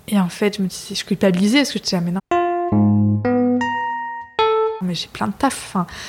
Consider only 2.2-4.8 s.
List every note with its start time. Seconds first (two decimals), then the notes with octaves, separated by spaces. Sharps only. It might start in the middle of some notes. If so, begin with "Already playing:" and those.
2.31 F4
2.72 G#2
3.25 B3
3.61 A#5
4.39 A4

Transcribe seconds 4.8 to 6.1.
mais j'ai plein de taf. Enfin,